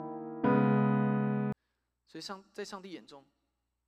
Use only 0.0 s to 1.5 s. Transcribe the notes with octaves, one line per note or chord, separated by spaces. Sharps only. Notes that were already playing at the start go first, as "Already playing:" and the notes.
Already playing: D#3 A#3 E4
C#3 G#3 B3